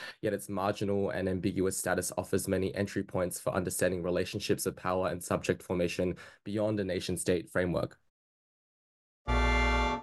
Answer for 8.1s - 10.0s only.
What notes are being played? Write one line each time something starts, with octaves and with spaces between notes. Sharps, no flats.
A#1 E2 B2 A3 D5 F5 D6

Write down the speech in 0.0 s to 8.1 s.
yet its marginal and ambiguous status offers many entry points for understanding relationships of power and subject formation beyond a nation state framework.